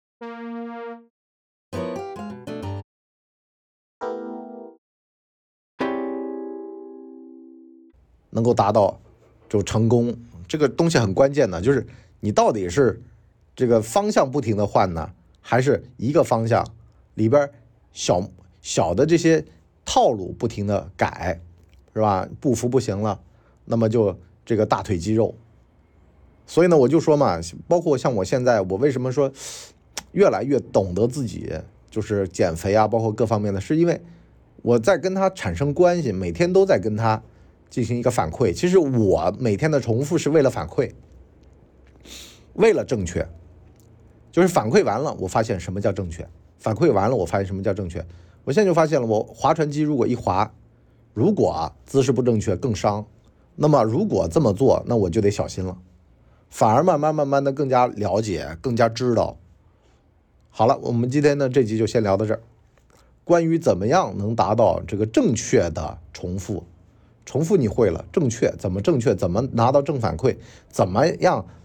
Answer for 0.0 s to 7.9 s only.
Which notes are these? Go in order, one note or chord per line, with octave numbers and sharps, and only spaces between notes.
A#3
F3 B3 E4 A#4 C#5
G4 F5
G#3 F5
B2
B2 A3 D4
G2 D4 A#5
A3 B3 E4 G4 A#4
C4 E4 G4 G#4 C#5 D5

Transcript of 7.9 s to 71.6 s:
能够达到就成功。这个东西很关键的，就是你到底是这个方向不停的换呢，还是一个方向里边小小的这些套路不停的改，是吧？步幅不行了，那么就这个大腿肌肉。所以呢，我就说嘛，包括像我现在，我为什么说越来越懂得自己。就是减肥啊，包括各方面的，是因为我在跟他产生关系，每天都在跟他进行一个反馈。其实我每天的重复是为了反馈，为了正确，就是反馈完了，我发现什么叫正确；反馈完了，我发现什么叫正确。我现在就发现了，我划船机如果一划，如果姿势不正确更伤，那么如果这么做，那我就得小心了。反而慢慢慢慢的更加了解，更加知道。好了，我们今天呢这集就先聊到这儿。关于怎么样能达到这个正确的重复，重复你会了，正确怎么正确，怎么拿到正反馈，怎么样